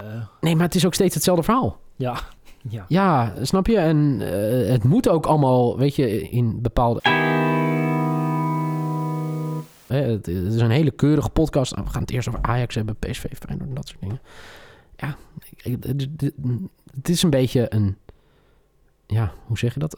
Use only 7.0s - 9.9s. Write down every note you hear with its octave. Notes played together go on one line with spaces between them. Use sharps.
D#3 B3 E4 G4 G#5